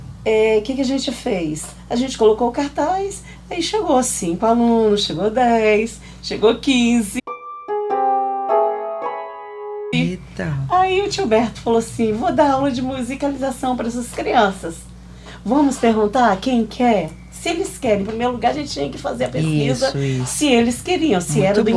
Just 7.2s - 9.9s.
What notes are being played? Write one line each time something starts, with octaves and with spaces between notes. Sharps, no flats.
D6
G#4
C4 G4 C5
A3 G#4 A#4
C#5 G#5 B5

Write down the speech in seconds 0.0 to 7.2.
é, que, que a gente fez? A gente colocou o cartaz, aí chegou cinco alunos, chegou 10, chegou 15.